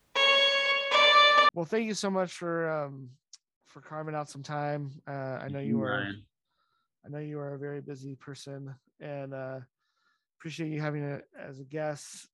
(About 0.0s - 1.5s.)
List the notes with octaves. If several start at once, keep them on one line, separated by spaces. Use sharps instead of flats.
C#5
D5